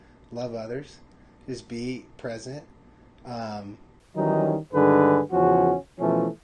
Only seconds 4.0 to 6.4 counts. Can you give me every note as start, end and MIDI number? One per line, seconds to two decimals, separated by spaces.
4.16 4.56 51
4.16 4.56 52
4.16 4.56 54
4.16 4.56 55
4.16 4.56 61
4.16 4.56 63
4.73 5.22 43
4.73 5.22 50
4.73 5.22 51
4.73 5.22 56
4.73 5.22 68
4.73 5.22 71
5.32 5.76 40
5.32 5.76 49
5.32 5.76 53
5.32 5.76 61
5.32 5.76 66
5.99 6.28 47
5.99 6.28 52
5.99 6.28 53
5.99 6.28 57
5.99 6.28 61